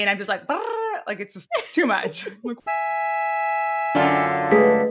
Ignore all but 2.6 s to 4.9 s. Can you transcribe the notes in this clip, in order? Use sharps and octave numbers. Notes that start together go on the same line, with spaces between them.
E5 G#5 E6
F#2 D3 D4 F4
G#3 A3 G#4 B4